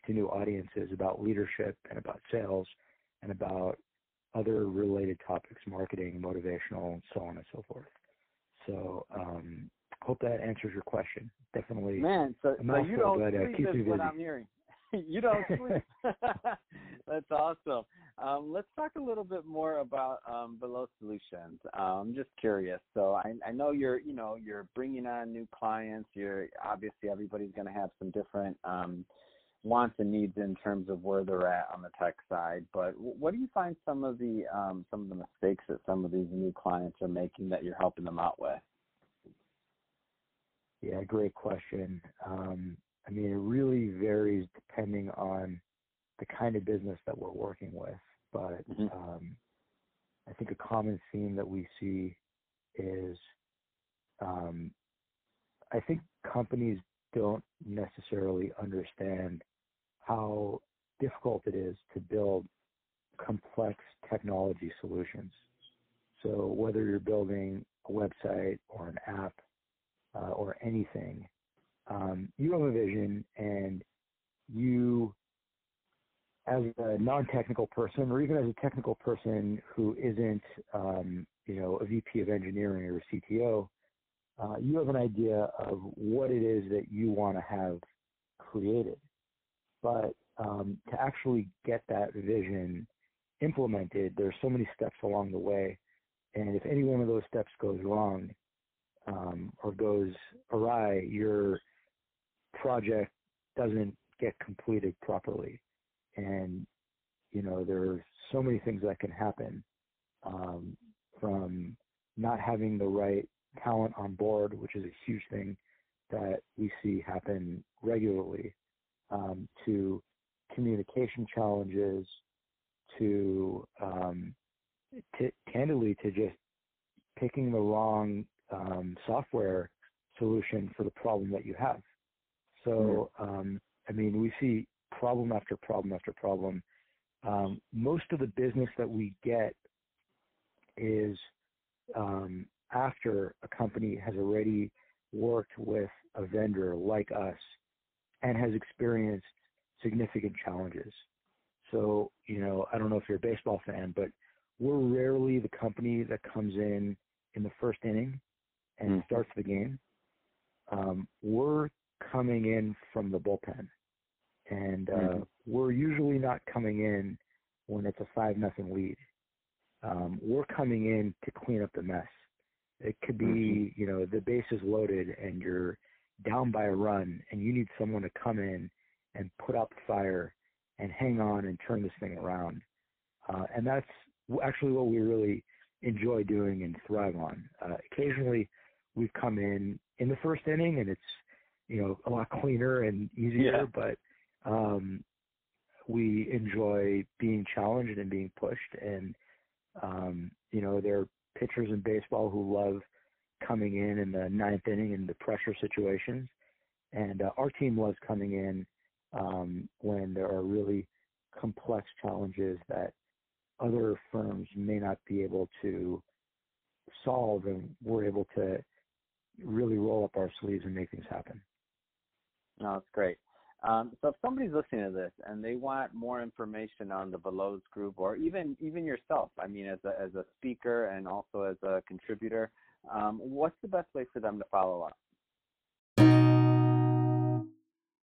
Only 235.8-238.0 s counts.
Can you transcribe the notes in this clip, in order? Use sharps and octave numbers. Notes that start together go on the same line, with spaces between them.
B2 D#4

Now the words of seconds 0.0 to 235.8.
to new audiences about leadership and about sales and about other related topics, marketing, motivational, and so on and so forth. So, um, hope that answers your question. Definitely, man. So, so you don't but, uh, sleep is what I'm hearing. you don't sleep. That's awesome. Um, let's talk a little bit more about um, Veloz Solutions. I'm just curious. So I, I know you're, you know, you're bringing on new clients. You're obviously everybody's going to have some different um, wants and needs in terms of where they're at on the tech side. But what do you find some of the um, some of the mistakes that some of these new clients are making that you're helping them out with? Yeah, great question. Um, I mean, it really varies depending on the kind of business that we're working with. But mm-hmm. um, I think a common theme that we see is um, I think companies don't necessarily understand how difficult it is to build complex technology solutions. So whether you're building a website or an app uh, or anything, um, you have a vision and you, as a non-technical person or even as a technical person who isn't, um, you know, a VP of engineering or a CTO, uh, you have an idea of what it is that you want to have created. But um, to actually get that vision implemented, there's so many steps along the way. And if any one of those steps goes wrong um, or goes awry, your project doesn't get completed properly. And, you know, there are so many things that can happen um, from not having the right talent on board, which is a huge thing that we see happen regularly, um, to communication challenges, to, um, to candidly to just picking the wrong um, software solution for the problem that you have. So, um, I mean, we see problem after problem after problem. Um, most of the business that we get is um, after a company has already worked with a vendor like us and has experienced significant challenges. So, you know, I don't know if you're a baseball fan, but we're rarely the company that comes in in the first inning and mm. starts the game. Um, we're coming in from the bullpen, and uh, mm. we're usually not coming in when it's a five nothing lead. Um, we're coming in to clean up the mess. It could be, mm-hmm. you know, the base is loaded and you're down by a run and you need someone to come in and put out the fire and hang on and turn this thing around. Uh, and that's actually what we really enjoy doing and thrive on. Uh, occasionally we've come in in the first inning and it's, you know, a lot cleaner and easier, yeah. but, um, we enjoy being challenged and being pushed and, um, you know, there are pitchers in baseball who love coming in in the ninth inning in the pressure situations, and uh, our team loves coming in um, when there are really complex challenges that other firms may not be able to solve, and we're able to really roll up our sleeves and make things happen. No, that's great. Um, so if somebody's listening to this and they want more information on the Veloz Group, or even even yourself, I mean, as a as a speaker and also as a contributor, um, what's the best way for them to follow up?